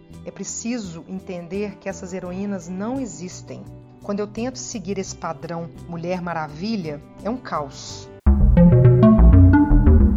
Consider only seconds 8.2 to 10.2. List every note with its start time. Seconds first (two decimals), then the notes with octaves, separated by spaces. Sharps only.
8.26 C#2
8.40 F1
8.57 F3
8.72 B2
8.85 B2
9.03 A3
9.18 A#1
9.33 F#2
9.53 D4
9.70 E1
9.86 D#2
10.00 C#2